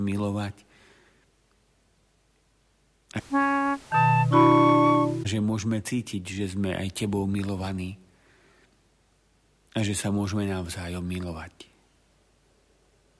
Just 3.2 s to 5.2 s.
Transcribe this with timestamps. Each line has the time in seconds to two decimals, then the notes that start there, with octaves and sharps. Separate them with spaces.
3.31 C#4
3.92 B2 D#3 A5
4.32 D4 E4 F#4 B5 C#6